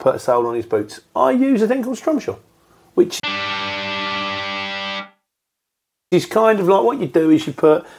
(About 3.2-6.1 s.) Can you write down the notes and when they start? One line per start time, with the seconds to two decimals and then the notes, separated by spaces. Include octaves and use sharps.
3.24 G3 D4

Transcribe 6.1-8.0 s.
is kind of like what you do is you put